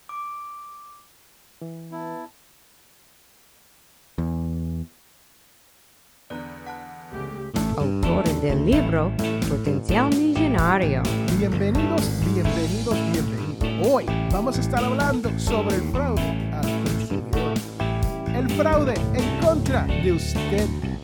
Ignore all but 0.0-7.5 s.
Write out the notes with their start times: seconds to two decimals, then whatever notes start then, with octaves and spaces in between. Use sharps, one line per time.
0.09 D6
1.61 E3
1.92 B3 E4 A5
4.18 E2
6.30 E2 D3 B3 D5 A#5 F#6
6.67 F#5 A5 F#6
7.12 C#2 G#3 A3 G4